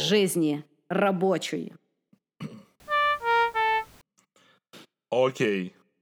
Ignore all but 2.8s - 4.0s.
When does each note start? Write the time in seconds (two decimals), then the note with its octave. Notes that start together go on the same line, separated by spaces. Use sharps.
2.90 D5
3.23 A#4
3.55 A4